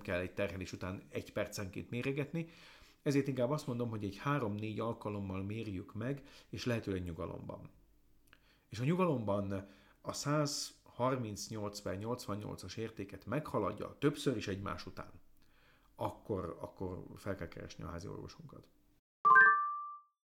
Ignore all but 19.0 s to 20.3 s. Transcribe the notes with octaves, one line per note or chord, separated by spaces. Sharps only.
D6
C6
G6
A6
D6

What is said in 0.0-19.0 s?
kell egy terhelés után egy percenként méregetni, ezért inkább azt mondom, hogy egy 3-4 alkalommal mérjük meg, és lehetőleg nyugalomban. És a nyugalomban a 138 per 88-as értéket meghaladja többször is egymás után, akkor, akkor fel kell keresni a házi orvosunkat.